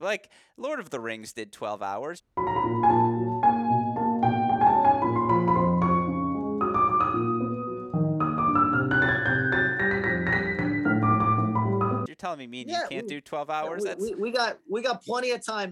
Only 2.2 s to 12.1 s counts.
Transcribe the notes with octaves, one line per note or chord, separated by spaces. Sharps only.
F#3 B5
A#5
B5
A#2
G#5
A#2 A5
F#3
A#3 G#5
B2
A#3 A5
B2 G5
G#3 G5
G#5
A5
C#4
G#5
A#2 B5
C6
F3 B5
B5
F2 C6
F2 C#6
C#3
G#3
F#3 D#6
D6
F#3 D6
D#6
A#2
B3
F#3
D#3
A#3 D#6
D6
G2
E6
C3 F6
F#6
F#3 A6
G#6
C3 G6
F#3 A6
G3 A#6
B6
F2 A#6
A#6
G3 B6
D3 B6
A2 F6
D6
A2
D6
A2
B5
G3
D#6
B3